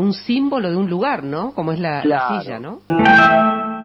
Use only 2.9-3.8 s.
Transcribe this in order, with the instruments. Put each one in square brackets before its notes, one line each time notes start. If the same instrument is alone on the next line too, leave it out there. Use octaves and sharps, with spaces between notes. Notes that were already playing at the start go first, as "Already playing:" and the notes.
Already playing: [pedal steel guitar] E3
A3
G5
E5